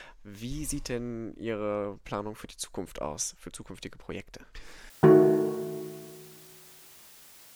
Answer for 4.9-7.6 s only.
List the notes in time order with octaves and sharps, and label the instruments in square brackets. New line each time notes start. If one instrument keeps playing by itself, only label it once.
[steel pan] D#3 A3 F#4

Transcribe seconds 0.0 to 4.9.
Wie sieht denn Ihre Planung für die Zukunft aus, für zukünftige Projekte?